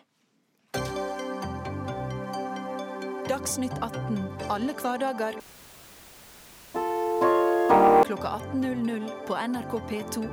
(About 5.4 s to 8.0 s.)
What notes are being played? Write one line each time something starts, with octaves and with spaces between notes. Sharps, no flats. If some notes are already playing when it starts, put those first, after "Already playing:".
F4 A4
F4 C#5 D#5 F5
D3 D#3 G3 A#3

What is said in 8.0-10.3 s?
kl 18.00 på NRK P2